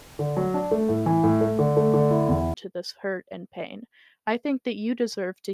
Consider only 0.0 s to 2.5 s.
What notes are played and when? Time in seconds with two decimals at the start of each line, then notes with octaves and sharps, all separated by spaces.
0.19 D3
0.37 F#3
0.54 D4
0.71 A3
0.89 A2
1.06 E3
1.24 A2
1.41 A3
1.59 D3
1.77 A3
1.94 D3
2.11 E4
2.28 E2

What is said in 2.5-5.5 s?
to this hurt and pain. I think that you deserve to